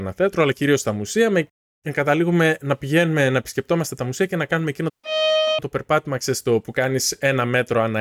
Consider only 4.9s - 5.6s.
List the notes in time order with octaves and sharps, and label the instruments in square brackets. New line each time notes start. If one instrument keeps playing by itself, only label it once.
[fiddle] D#5